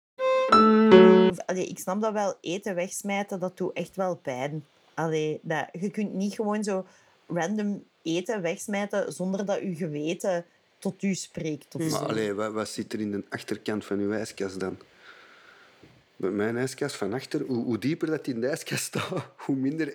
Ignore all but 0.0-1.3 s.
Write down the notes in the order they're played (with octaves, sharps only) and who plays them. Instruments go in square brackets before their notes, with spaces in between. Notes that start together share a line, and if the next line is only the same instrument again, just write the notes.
[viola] C5
[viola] A3 [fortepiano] E6
[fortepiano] F#3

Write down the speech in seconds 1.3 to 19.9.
Allee, ik snap dat wel. Eten wegsmijten, dat doet echt wel pijn. Allee, dat, je kunt niet gewoon zo random eten wegsmijten zonder dat je geweten tot u spreekt. Of Maar zo. allee, wat, wat zit er in de achterkant van uw ijskast dan? Bij mijn ijskast van achter, hoe, hoe dieper dat in de ijskast staat, hoe minder